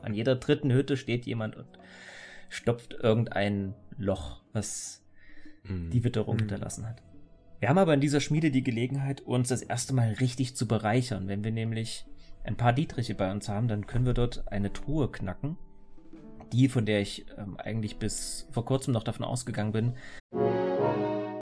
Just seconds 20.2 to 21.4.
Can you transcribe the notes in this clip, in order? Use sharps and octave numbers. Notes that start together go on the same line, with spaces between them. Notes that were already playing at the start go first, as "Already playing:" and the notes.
C#2 A#2 C#3 F#3 C#4 G#4
C#2 C#3 G#3 D#4 F#4